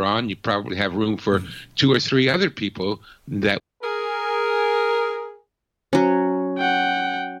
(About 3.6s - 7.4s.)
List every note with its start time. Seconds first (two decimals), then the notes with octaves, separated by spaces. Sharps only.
3.82 G#4 A#4
5.93 F#3 C#4
6.57 F#5 G5